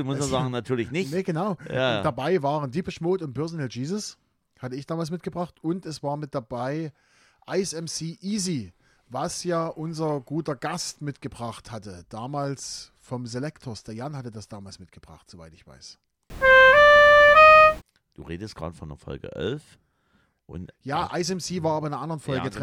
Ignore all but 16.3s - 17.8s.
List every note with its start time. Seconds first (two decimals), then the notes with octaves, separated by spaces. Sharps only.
16.43 C5
16.73 D5
17.35 D#5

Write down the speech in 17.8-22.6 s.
Du redest gerade von der Folge 11. Und Ja, Ice MC war aber in einer anderen Folge Ja, drin.